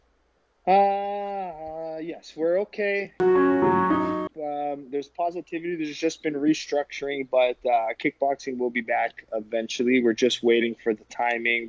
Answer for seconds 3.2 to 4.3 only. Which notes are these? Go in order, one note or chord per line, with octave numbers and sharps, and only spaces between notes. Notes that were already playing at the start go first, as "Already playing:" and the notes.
Already playing: F#3 F#4
C#4
F#3
D#4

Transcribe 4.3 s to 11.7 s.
Um, there's positivity. There's just been restructuring, but uh, kickboxing will be back eventually. We're just waiting for the timing.